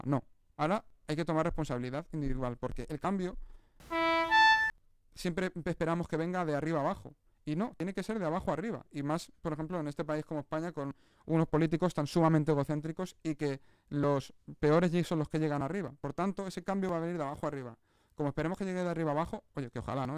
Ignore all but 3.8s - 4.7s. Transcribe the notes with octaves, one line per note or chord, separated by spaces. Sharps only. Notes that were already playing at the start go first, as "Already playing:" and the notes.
E4
A5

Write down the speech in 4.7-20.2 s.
siempre esperamos que venga de arriba abajo. Y no, tiene que ser de abajo arriba. Y más, por ejemplo, en este país como España, con unos políticos tan sumamente egocéntricos y que los peores son los que llegan arriba. Por tanto, ese cambio va a venir de abajo arriba. Como esperemos que llegue de arriba abajo, oye, que ojalá, ¿no?